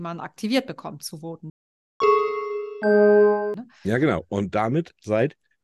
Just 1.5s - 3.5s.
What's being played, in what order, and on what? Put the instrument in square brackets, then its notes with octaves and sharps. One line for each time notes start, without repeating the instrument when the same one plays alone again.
[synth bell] G#4 A4 C#6
[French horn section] G#3 G#4 [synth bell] G6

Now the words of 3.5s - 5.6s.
ne? Ja, genau. Und damit seid